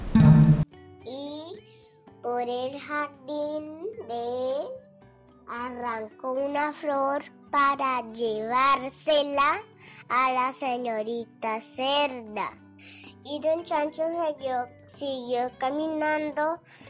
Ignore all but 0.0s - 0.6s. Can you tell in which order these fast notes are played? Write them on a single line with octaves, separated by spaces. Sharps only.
A3 D#3 D3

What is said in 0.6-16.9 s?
Y por el jardín de él arrancó una flor para llevársela a la señorita cerda. Y don Chancho siguió, siguió caminando